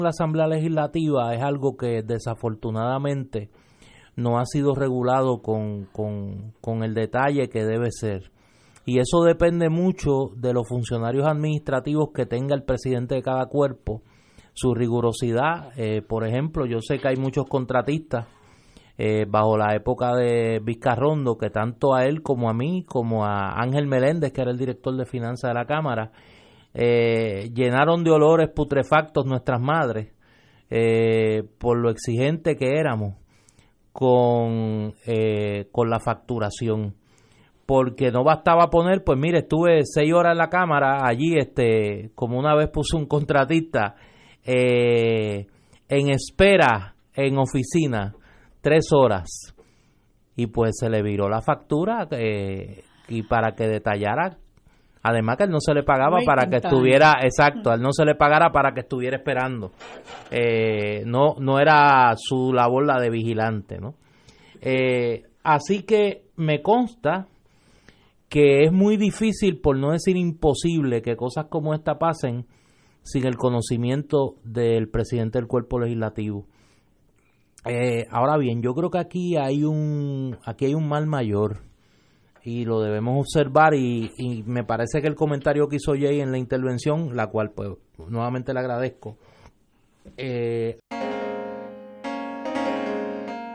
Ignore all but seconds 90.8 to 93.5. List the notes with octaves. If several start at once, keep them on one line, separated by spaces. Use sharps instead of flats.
A#3 C#4
G#3 C4
A#3
G#3 C4
A#3 C#4
C4 D#4
A#3 C#4
G#3 C4
A#3
G#3
A#3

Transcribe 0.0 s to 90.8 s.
la Asamblea Legislativa es algo que desafortunadamente no ha sido regulado con, con, con el detalle que debe ser. Y eso depende mucho de los funcionarios administrativos que tenga el presidente de cada cuerpo, su rigurosidad. Eh, por ejemplo, yo sé que hay muchos contratistas eh, bajo la época de Vizcarrondo, que tanto a él como a mí, como a Ángel Meléndez, que era el director de finanzas de la Cámara, eh, llenaron de olores putrefactos nuestras madres eh, por lo exigente que éramos con, eh, con la facturación. Porque no bastaba poner, pues mire, estuve seis horas en la cámara, allí, este, como una vez puso un contratista, eh, en espera, en oficina, tres horas. Y pues se le viró la factura eh, y para que detallara, además que él no se le pagaba Waiting para que time. estuviera, exacto, a él no se le pagara para que estuviera esperando. Eh, no, no era su labor la de vigilante, ¿no? Eh, así que me consta que es muy difícil, por no decir imposible, que cosas como esta pasen sin el conocimiento del presidente del cuerpo legislativo. Eh, ahora bien, yo creo que aquí hay un aquí hay un mal mayor y lo debemos observar y, me parece que el comentario que hizo Jay en la intervención, la cual pues nuevamente le agradezco, eh,